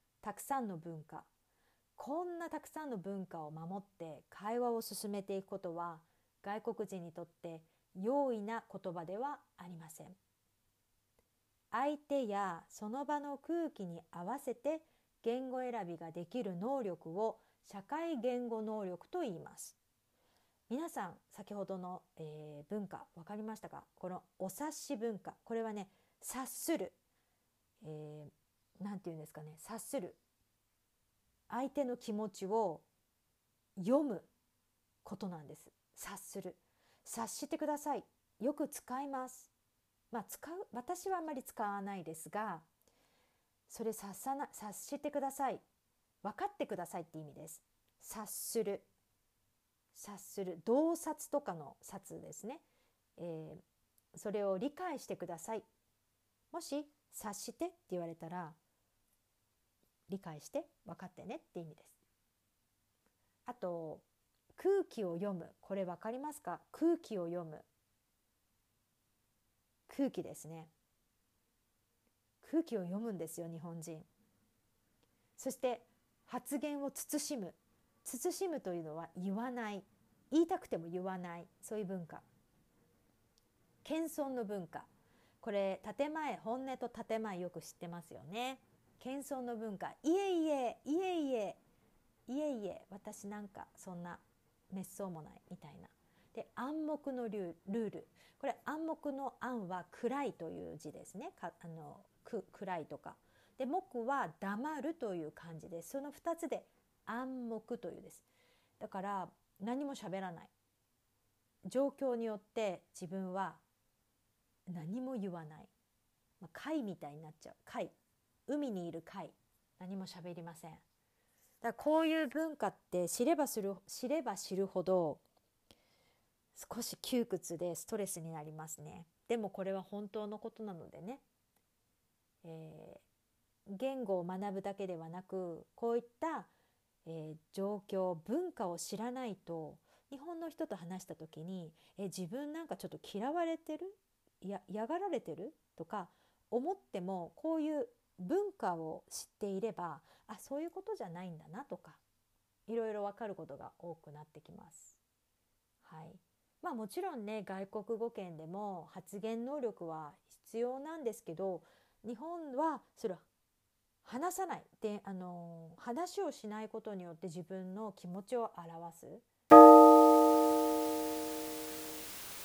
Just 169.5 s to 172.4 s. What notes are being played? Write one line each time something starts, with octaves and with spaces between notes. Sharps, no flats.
D#4 A#4 D5 F5 A5 D#6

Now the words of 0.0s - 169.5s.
たくさんの文化。こんなたくさんの文化を守って会話を進めていくことは外国人にとって容易な言葉ではありません。相手やその場の空気に合わせて言語選びができる能力を社会言語能力と言います。皆さん先ほどの、えー、文化分かりましたか？このお察し文化。これはね察する。何、えー、て言うんですかね？察する。相手の気持ちを読むことなんです。察する。察してください。よく使います。まあ使う私はあんまり使わないですがそれ察さな察してください。分かってくださいって意味です。察する。察する洞察とかの察ですね、えー、それを理解してください。もし察してって言われたら理解して分かってねって意味です。あと空気を読む。これ分かりますか？空気を読む。空気ですね。空気を読むんですよ日本人。そして発言を慎む。慎むというのは言わない。言いたくても言わない。そういう文化。謙遜の文化。これ建前本音と建前よく知ってますよね。謙遜の文化。いえいえいえいえいえいえ私なんかそんな滅相もないみたいな。で暗黙のルール。これ暗黙の暗は暗いという字ですね。かあの暗いとか。で黙は黙るという漢字です。その2つで 暗黙というです。だから何も喋らない。状況によって自分は何も言わない、まあ、貝みたいになっちゃう。貝。海にいる貝。何も喋りません。だからこういう文化って知ればする知れば知るほど少し窮屈でストレスになりますね。でもこれは本当のことなのでね、えー、言語を学ぶだけではなくこういったえー、状況文化を知らないと日本の人と話した時に「え自分なんかちょっと嫌われてる？や嫌がられてる?」とか思ってもこういう文化を知っていればあそういうことじゃないんだなとかいろいろ分かることが多くなってきます。はいまあ、もちろんね外国語圏でも発言能力は必要なんですけど日本はそれは話さないであの話をしないことによって自分の気持ちを表す